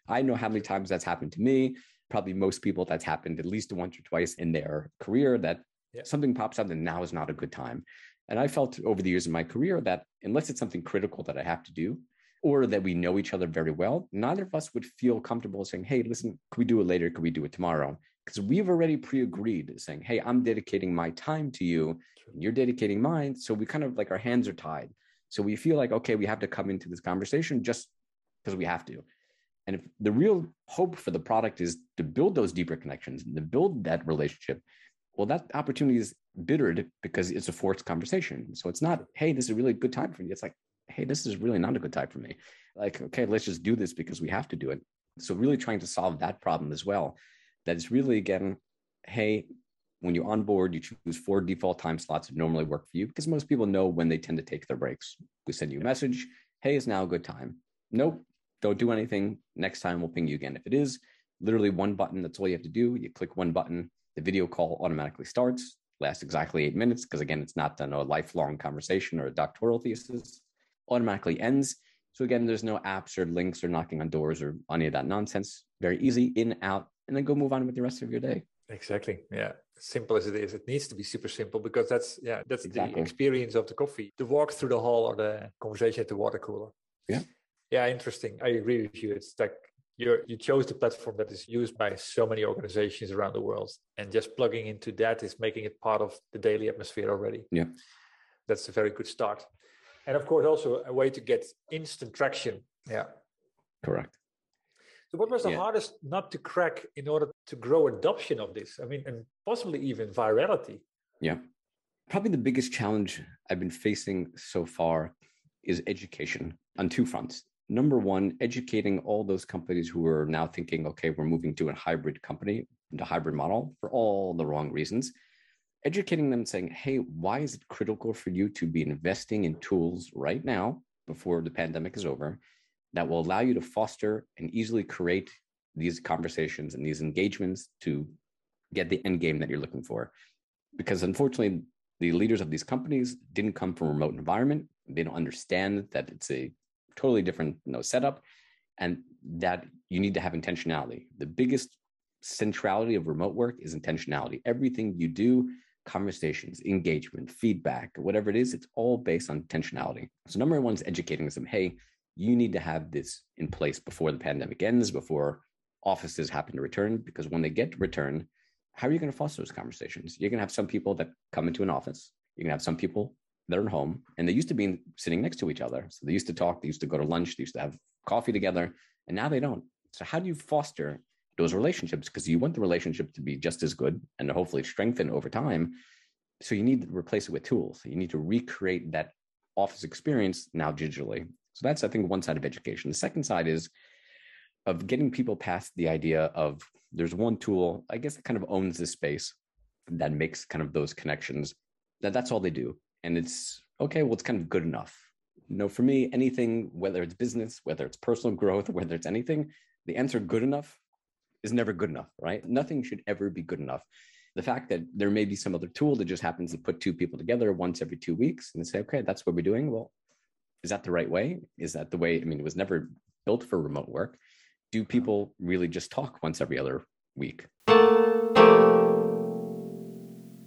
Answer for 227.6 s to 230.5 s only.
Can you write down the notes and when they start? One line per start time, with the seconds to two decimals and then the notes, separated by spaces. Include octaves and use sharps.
227.68 A3 A#3 F#5 A5
228.35 C3 F3 G3 A3 A#3 G4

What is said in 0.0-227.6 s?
I know how many times that's happened to me. Probably most people that's happened at least once or twice in their career that yeah. something pops up and now is not a good time. And I felt over the years of my career that unless it's something critical that I have to do, or that we know each other very well, neither of us would feel comfortable saying, Hey, listen, could we do it later? Could we do it tomorrow? Because we've already pre agreed saying, Hey, I'm dedicating my time to you, you're dedicating mine. So we kind of like our hands are tied. So we feel like, okay, we have to come into this conversation just because we have to. And if the real hope for the product is to build those deeper connections and to build that relationship, well, that opportunity is bittered because it's a forced conversation. So it's not, hey, this is a really good time for me. It's like, hey, this is really not a good time for me. Like, okay, let's just do this because we have to do it. So really trying to solve that problem as well. That is really again, hey, when you onboard, you choose four default time slots that normally work for you because most people know when they tend to take their breaks. We send you a message, hey, is now a good time? Nope, don't do anything. Next time we'll ping you again. If it is, literally one button, that's all you have to do. You click one button, the video call automatically starts, lasts exactly eight minutes, because again, it's not done a lifelong conversation or a doctoral thesis, automatically ends. So again, there's no apps or links or knocking on doors or any of that nonsense. Very easy, in, out, and then go move on with the rest of your day. Exactly. Yeah. Simple as it is, it needs to be super simple because that's yeah, that's exactly. the experience of the coffee. The walk through the hall or the conversation at the water cooler. Yeah. Yeah, interesting. I agree with you. It's like you you chose the platform that is used by so many organizations around the world and just plugging into that is making it part of the daily atmosphere already yeah that's a very good start and of course also a way to get instant traction. Yeah. Correct. So what was the yeah. hardest nut to crack in order to grow adoption of this? I mean and possibly even virality. Yeah. Probably the biggest challenge i've been facing so far is education on two fronts. Number one, educating all those companies who are now thinking, okay, we're moving to a hybrid company, into hybrid model for all the wrong reasons. Educating them saying, hey, why is it critical for you to be investing in tools right now before the pandemic is over that will allow you to foster and easily create these conversations and these engagements to get the end game that you're looking for? Because unfortunately, the leaders of these companies didn't come from a remote environment. They don't understand that it's a totally different you know, setup, and that you need to have intentionality. The biggest centrality of remote work is intentionality. Everything you do, conversations, engagement, feedback, whatever it is, it's all based on intentionality. So number one is educating them. Hey, you need to have this in place before the pandemic ends, before offices happen to return, because when they get to return, how are you going to foster those conversations? You're going to have some people that come into an office. You're going to have some people that are at home and they used to be sitting next to each other. So they used to talk, they used to go to lunch, they used to have coffee together, and now they don't. So how do you foster those relationships? Because you want the relationship to be just as good and hopefully strengthen over time. So you need to replace it with tools. You need to recreate that office experience now digitally. So that's, I think, one side of education. The second side is of getting people past the idea of there's one tool, I guess, that kind of owns this space that makes kind of those connections. That that's all they do, and it's okay. Well, it's kind of good enough. Know, for me, anything, whether it's business, whether it's personal growth, whether it's anything, the answer good enough is never good enough, right? Nothing should ever be good enough. The fact that there may be some other tool that just happens to put two people together once every two weeks and say, okay, that's what we're doing. Well, is that the right way? Is that the way? I mean, it was never built for remote work. Do people really just talk once every other week?